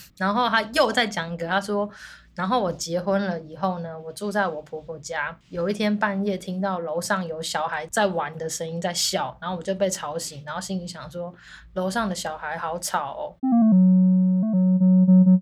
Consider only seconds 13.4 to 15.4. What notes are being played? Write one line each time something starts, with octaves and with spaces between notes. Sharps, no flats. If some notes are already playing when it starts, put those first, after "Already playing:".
C4
A#3
A3
F#3
A3
F#3
F#3
F#3
F#3